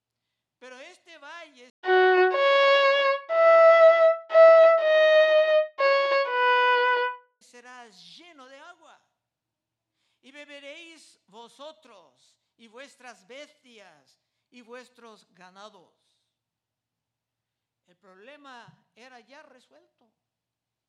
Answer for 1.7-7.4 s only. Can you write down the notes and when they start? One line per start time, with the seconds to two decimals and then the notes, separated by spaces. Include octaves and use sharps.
1.86 F#4
2.35 C#5
3.34 E5
4.32 E5
4.82 D#5
5.80 C#5
6.30 B4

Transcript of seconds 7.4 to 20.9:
será lleno de agua. Y beberéis vosotros y vuestras bestias y vuestros ganados. El problema era ya resuelto.